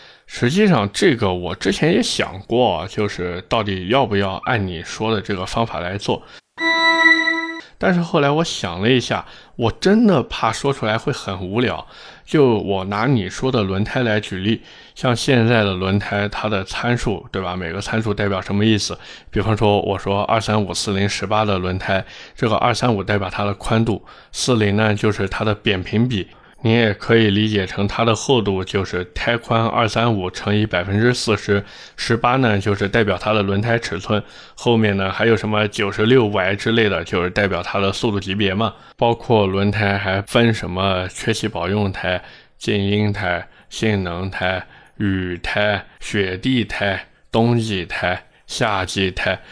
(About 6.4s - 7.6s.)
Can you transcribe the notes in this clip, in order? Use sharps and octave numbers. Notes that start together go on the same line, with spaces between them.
E4 B6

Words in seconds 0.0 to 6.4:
实际上，这个我之前也想过，就是到底要不要按你说的这个方法来做。